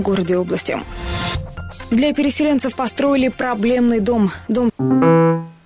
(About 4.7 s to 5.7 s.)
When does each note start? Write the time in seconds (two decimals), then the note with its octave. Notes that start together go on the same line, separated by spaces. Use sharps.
4.79 C3
4.91 C4
5.02 E3